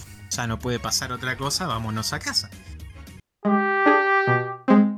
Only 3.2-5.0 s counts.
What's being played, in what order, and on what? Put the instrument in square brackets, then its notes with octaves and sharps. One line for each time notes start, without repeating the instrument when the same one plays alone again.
[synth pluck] G#3 [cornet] G4
[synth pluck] D4 G#4
B2
G#3 C4